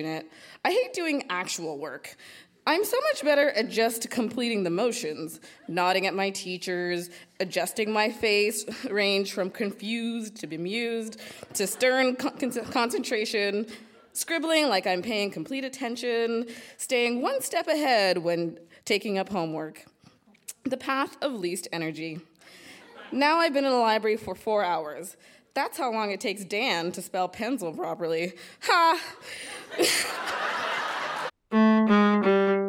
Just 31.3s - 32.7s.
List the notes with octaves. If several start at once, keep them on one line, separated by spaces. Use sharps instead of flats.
A3
G#3
G3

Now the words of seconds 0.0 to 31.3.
unit. I hate doing actual work. I'm so much better at just completing the motions, nodding at my teachers, adjusting my face range from confused to bemused to stern con- concentration, scribbling like I'm paying complete attention, staying one step ahead when taking up homework. The path of least energy. Now I've been in the library for four hours. That's how long it takes Dan to spell pencil properly. Ha!